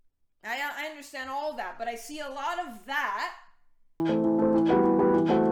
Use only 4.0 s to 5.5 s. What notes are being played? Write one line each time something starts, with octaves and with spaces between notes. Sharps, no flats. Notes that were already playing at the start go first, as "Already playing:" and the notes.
Already playing: E3
A3 C4
E3
A3 C4
E3
G3 B3 F#4 B4
E3
G3 B3 F#4 B4
E3
A3 C4 F#4